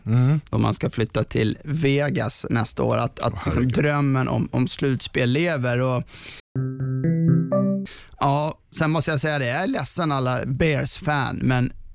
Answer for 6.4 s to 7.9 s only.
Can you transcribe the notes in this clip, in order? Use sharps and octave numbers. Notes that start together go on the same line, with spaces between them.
C3
C3
E3
C3
G3 D5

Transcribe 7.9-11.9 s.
ja, sen måste jag säga det, jag är ledsen alla Bears-fan, men